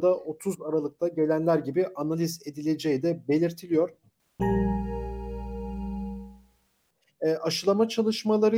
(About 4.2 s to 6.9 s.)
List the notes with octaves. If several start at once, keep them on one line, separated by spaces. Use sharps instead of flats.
A#1 G3 A#4 G#5 A#5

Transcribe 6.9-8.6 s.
E, aşılama çalışmaları